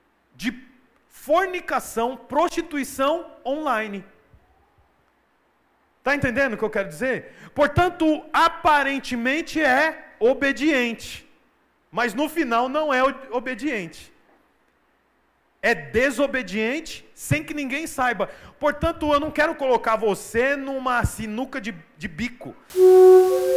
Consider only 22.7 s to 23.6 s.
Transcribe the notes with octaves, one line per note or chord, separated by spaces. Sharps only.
F#4
C5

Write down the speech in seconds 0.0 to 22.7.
de fornicação, prostituição online. Está entendendo o que eu quero dizer? Portanto, aparentemente é obediente mas no final não é obediente. É desobediente sem que ninguém saiba. Portanto, eu não quero colocar você numa sinuca de, de bico.